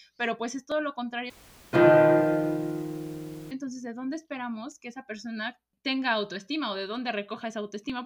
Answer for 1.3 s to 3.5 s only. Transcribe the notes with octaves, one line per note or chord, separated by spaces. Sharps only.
D#3 F3 F4 B4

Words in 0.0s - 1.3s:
Pero pues es todo lo contrario.